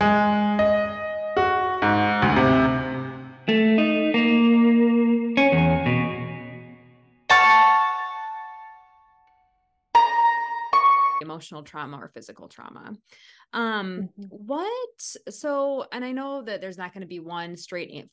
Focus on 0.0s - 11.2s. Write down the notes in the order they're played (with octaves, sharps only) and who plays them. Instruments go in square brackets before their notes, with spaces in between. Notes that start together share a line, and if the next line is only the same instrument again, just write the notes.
[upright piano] G#3
D#5
F#4
G#2
D2
C3
[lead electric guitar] A3
D#4
A#3
C#4
E2
B2
[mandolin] F#5 A5 C#6 F6
A#5
C#6